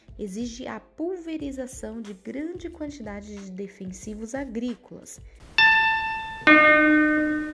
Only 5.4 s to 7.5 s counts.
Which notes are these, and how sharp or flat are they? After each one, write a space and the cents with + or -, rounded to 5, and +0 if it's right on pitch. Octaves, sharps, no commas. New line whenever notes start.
A5 +15
D#4 -40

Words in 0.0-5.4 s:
exige a pulverização de grande quantidade de defensivos agrícolas,